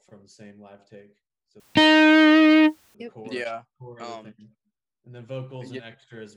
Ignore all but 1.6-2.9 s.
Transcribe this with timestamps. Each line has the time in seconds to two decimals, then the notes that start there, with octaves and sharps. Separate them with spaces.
1.77 D#4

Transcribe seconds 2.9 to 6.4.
the Yep. core, Yeah. core of the Um, and then vocals and extras